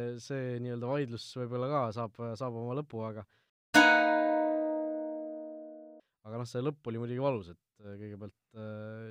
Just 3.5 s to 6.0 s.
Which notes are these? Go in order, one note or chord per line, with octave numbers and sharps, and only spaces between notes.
A#3 D#4 B4 F#5 G#5 A#5